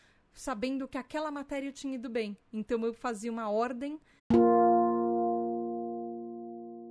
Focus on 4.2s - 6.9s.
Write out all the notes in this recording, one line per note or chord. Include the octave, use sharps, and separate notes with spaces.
A#3 F4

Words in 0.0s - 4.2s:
sabendo que aquela matéria tinha ido bem. Então eu fazia uma ordem